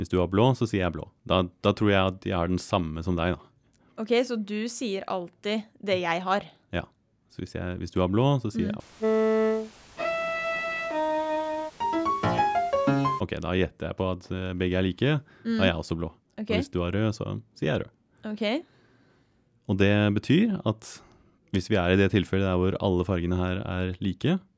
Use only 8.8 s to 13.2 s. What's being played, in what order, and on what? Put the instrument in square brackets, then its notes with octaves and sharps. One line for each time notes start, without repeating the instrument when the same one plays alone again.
[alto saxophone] A3
[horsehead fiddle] E5
D#4
[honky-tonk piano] A#5
E4
C#6
A#1
G#5
F5
C#5
C#3
C6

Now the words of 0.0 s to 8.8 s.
Hvis du har blå, så sier jeg blå. Da, da tror jeg at jeg har den samme som deg, da. OK, så du sier alltid det jeg har. Ja. Så hvis, jeg, hvis du har blå, så sier jeg Mm.